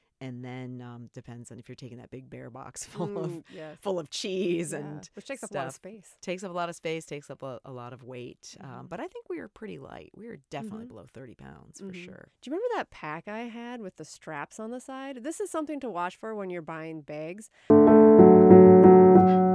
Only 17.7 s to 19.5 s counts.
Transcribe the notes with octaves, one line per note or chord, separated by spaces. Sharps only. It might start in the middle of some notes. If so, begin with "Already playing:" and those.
Already playing: D3 A3
A3
F#3
F#3
F#3
F#3